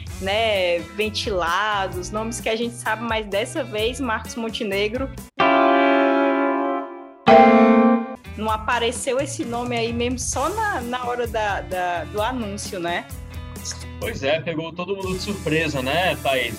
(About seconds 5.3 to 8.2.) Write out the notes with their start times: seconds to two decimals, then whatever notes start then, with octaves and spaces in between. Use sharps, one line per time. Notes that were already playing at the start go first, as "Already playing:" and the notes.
5.40 C#4 E4 F4 G4
7.28 A3 A#3 C4 A#4 E5 G5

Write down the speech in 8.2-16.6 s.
não apareceu esse nome aí mesmo só na, na hora da, da, do anúncio, né? Pois é, pegou todo mundo de surpresa, né, Thaís?